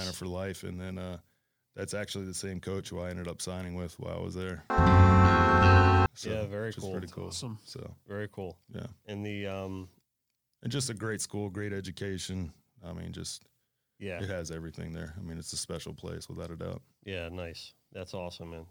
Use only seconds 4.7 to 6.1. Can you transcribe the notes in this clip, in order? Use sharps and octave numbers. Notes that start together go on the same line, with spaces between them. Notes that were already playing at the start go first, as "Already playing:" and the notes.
Already playing: A3 C4 F#4 C5
E2
F#2
E2
F#2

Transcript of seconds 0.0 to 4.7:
kind of for life. And then uh, that's actually the same coach who I ended up signing with while I was there.